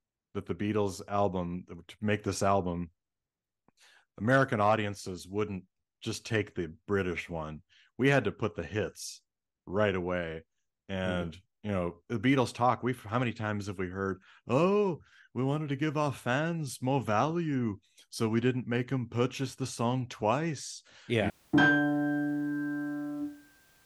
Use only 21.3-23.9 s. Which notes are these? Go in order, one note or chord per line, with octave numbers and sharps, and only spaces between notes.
D3 G6